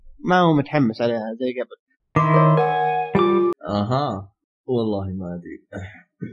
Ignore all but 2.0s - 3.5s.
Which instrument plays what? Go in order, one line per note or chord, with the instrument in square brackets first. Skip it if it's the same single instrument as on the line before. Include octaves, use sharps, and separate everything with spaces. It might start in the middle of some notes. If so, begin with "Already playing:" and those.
[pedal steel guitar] D#3 E4 [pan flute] C6 [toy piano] D6
[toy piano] A#4 C#5
[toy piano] A#4 [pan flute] F#5 [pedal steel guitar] G#5
[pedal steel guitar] G3 D6 [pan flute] F4 [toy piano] G4 G#5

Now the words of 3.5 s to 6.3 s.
أها والله ما أدري.